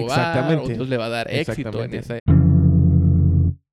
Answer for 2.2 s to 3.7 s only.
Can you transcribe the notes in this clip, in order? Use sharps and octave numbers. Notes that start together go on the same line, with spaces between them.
F1 F2 C#3 E3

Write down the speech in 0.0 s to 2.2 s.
Exactamente. o Dios le va a dar éxito en esa...